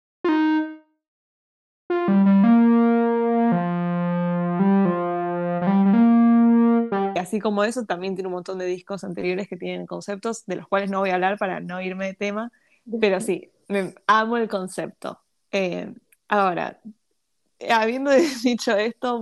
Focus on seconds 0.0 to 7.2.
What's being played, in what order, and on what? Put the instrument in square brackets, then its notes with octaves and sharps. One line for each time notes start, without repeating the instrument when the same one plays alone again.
[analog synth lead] F4
D#4
F4
G3
G3
A#3
F3
G3
F3
F3
G3
G3
A#3
G3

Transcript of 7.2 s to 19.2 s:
así como eso, también tiene un montón de discos anteriores que tienen conceptos, de los cuales no voy a hablar para no irme de tema, pero sí, me, amo el concepto. Em, ahora, habiendo dicho esto,